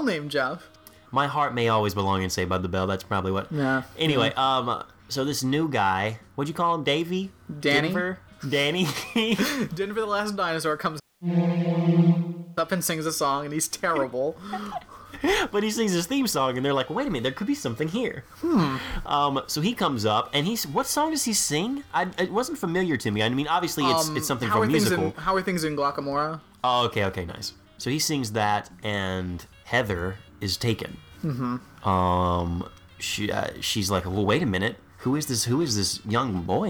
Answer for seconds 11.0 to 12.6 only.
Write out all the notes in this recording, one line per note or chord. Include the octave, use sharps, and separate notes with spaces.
E3 F3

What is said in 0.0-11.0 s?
named Jeff. My heart may always belong in Saved by the Bell. That's probably what. Yeah. Anyway, um, so this new guy, what'd you call him, Davy? Danny. Denver? Danny. Denver the Last Dinosaur comes